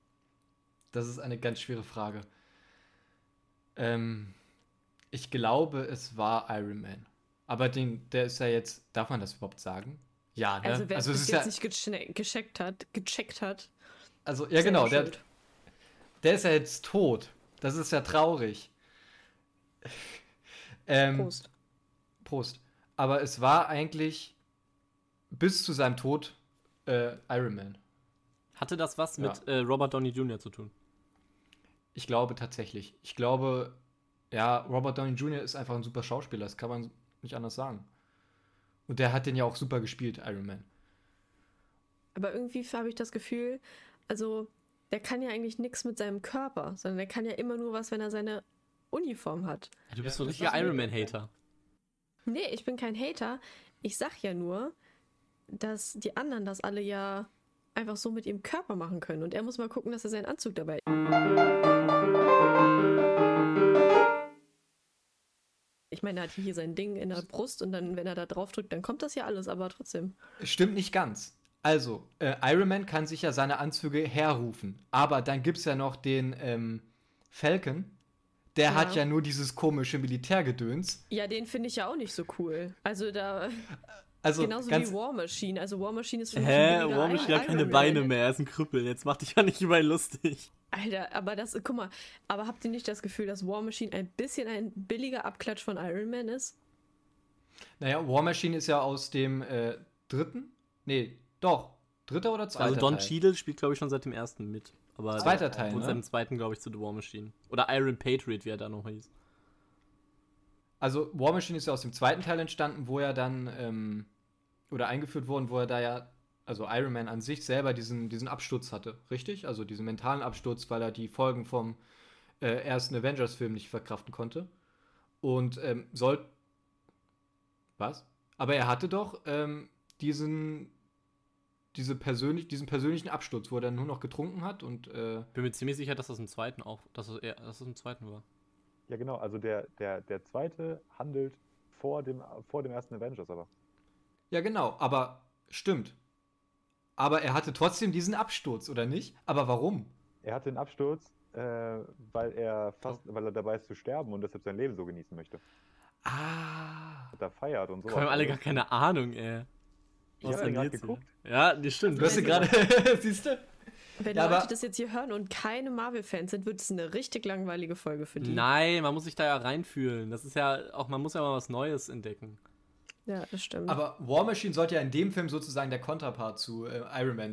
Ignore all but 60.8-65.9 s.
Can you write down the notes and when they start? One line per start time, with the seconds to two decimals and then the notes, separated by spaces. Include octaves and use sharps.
60.87 D#3
61.05 D#3
61.12 F5
61.25 G3
61.37 F5
61.44 D4
61.63 D#3 D5
61.82 D#3
61.88 D5
62.02 G3
62.15 D5
62.21 D4
62.28 C5
62.39 D#3 A#4
62.55 D#3 C5
62.78 G3
62.98 D4
63.17 D#3 G#4
63.36 D#3
63.56 G3
63.75 D4
63.89 G#4
63.94 D4 A#4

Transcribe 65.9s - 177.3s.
Ich meine, er hat hier sein Ding in der Brust und dann, wenn er da drauf drückt, dann kommt das ja alles, aber trotzdem. Stimmt nicht ganz. Also, äh, Iron Man kann sich ja seine Anzüge herrufen. Aber dann gibt es ja noch den ähm, Falcon. Der Ja. hat ja nur dieses komische Militärgedöns. Ja, den finde ich ja auch nicht so cool. Also da, Also, genauso ganz, wie War Machine. Also War Machine ist für mich Hä? War Machine hat Iron keine Man. Beine mehr, er ist ein Krüppel. Jetzt mach dich ja nicht über ihn lustig. Alter, aber das, guck mal, aber habt ihr nicht das Gefühl, dass War Machine ein bisschen ein billiger Abklatsch von Iron Man ist? naja, War Machine ist ja aus dem äh, dritten? Nee, doch. Dritter oder zweiter Also Don Teil? Cheadle spielt, glaube ich, schon seit dem ersten mit. Aber Zweiter Teil, Und ne? seinem zweiten, glaube ich, zu The War Machine. Oder Iron Patriot, wie er da noch hieß. Also War Machine ist ja aus dem zweiten Teil entstanden, wo er dann, ähm, oder eingeführt worden, wo er da ja, also Iron Man an sich selber diesen, diesen Absturz hatte, richtig? Also diesen mentalen Absturz, weil er die Folgen vom äh, ersten Avengers-Film nicht verkraften konnte. Und ähm, soll. Was? Aber er hatte doch ähm, diesen, diese persönlich, diesen persönlichen Absturz, wo er dann nur noch getrunken hat und äh, Bin mir ziemlich sicher, dass das im zweiten auch, dass das, eher, dass das im zweiten war. Ja, genau. Also der, der, der zweite handelt vor dem, vor dem ersten Avengers, aber. Ja, genau, aber stimmt. Aber er hatte trotzdem diesen Absturz, oder nicht? Aber warum? Er hatte den Absturz, äh, weil er fast, weil er dabei ist zu sterben und deshalb sein Leben so genießen möchte. Ah. Da feiert und so. Wir haben alle gar keine Ahnung, ey. Ich denn den gerade geguckt. hier? Ja, das stimmt. Du hast gerade, siehst du? Wenn Ja, Leute aber- das jetzt hier hören und keine Marvel-Fans sind, wird es eine richtig langweilige Folge für die. Nein, man muss sich da ja reinfühlen. Das ist ja auch, man muss ja mal was Neues entdecken. Ja, das stimmt. Aber War Machine sollte ja in dem Film sozusagen der Konterpart zu äh, Iron Man